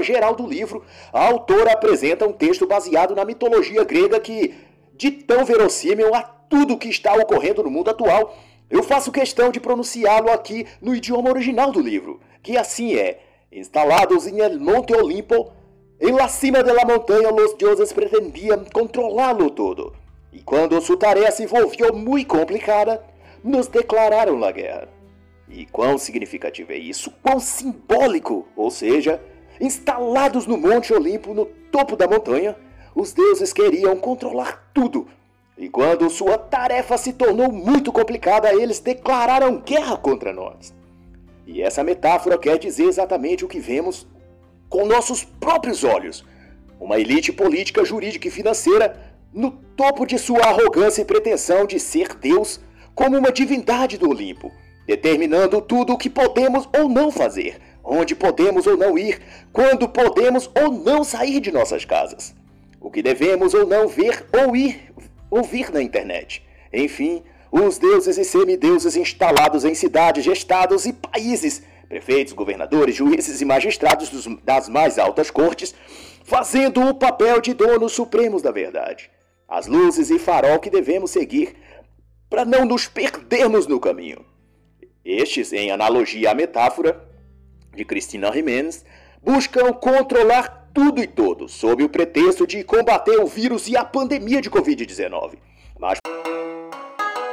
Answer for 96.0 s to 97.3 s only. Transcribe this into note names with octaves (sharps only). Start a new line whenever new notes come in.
E3
E3
C#4
G#4
B3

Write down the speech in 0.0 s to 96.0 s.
geral do livro, a autora apresenta um texto baseado na mitologia grega que, de tão verossímil a tudo que está ocorrendo no mundo atual, eu faço questão de pronunciá-lo aqui no idioma original do livro, que assim é Instalados em el Monte Olimpo, em la cima de la montanha, os deuses pretendiam controlá-lo todo. E quando sua tarefa se volviu muito complicada, nos declararam a guerra. E quão significativo é isso? Quão simbólico! Ou seja, instalados no Monte Olimpo, no topo da montanha, os deuses queriam controlar tudo. E quando sua tarefa se tornou muito complicada, eles declararam guerra contra nós. E essa metáfora quer dizer exatamente o que vemos com nossos próprios olhos. Uma elite política, jurídica e financeira no topo de sua arrogância e pretensão de ser Deus como uma divindade do Olimpo, determinando tudo o que podemos ou não fazer, onde podemos ou não ir, quando podemos ou não sair de nossas casas, o que devemos ou não ver ou ir ouvir na internet. Enfim, os deuses e semideuses instalados em cidades, estados e países, prefeitos, governadores, juízes e magistrados dos, das mais altas cortes, fazendo o papel de donos supremos da verdade. As luzes e farol que devemos seguir para não nos perdermos no caminho. Estes, em analogia à metáfora de Cristina Jiménez, buscam controlar tudo e todos, sob o pretexto de combater o vírus e a pandemia de Covid-19. Mas,